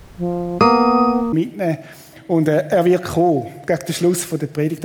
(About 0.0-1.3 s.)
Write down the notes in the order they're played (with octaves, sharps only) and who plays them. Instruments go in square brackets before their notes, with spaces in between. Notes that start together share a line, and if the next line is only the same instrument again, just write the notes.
[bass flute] F3
[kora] A#3 [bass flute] B3 [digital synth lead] D#6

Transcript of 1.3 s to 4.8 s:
mitnehmen und äh, er wird kommen, gegen den Schluss von der Predigt.